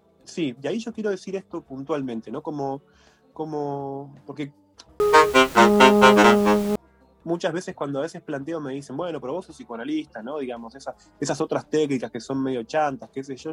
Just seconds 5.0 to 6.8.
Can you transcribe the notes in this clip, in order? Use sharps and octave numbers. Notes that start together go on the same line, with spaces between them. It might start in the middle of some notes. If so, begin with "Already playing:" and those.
Already playing: G#4
D#3
C3
A#2 G#3
C3
C3
G#2
A#2
G#2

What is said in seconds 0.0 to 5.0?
Sí, y ahí yo quiero decir esto puntualmente, ¿no? Como como porque